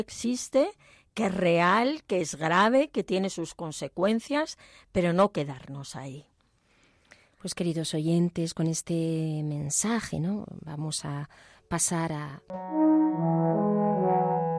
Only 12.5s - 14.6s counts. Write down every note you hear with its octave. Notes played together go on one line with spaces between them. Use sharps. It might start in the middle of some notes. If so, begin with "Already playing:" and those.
Already playing: F#3
D#4
E3
E3 G#3
F#3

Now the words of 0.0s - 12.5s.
existe, que es real, que es grave, que tiene sus consecuencias, pero no quedarnos ahí. Pues queridos oyentes, con este mensaje, ¿no? Vamos a pasar a,